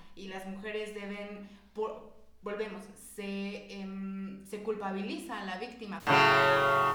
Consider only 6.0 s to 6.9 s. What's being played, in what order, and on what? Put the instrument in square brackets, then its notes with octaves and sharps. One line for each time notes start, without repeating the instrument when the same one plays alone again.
[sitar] A2 C#3 F#3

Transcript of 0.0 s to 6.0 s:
Y las mujeres deben, por, volvemos, se, em, se culpabiliza a la víctima.